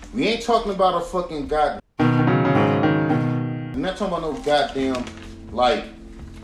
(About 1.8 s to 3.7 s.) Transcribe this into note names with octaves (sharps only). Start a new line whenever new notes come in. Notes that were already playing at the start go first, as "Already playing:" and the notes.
B2 D#3
D#3
C#3 F#3
C#3
G#2 D#3
D#3
B2 D#3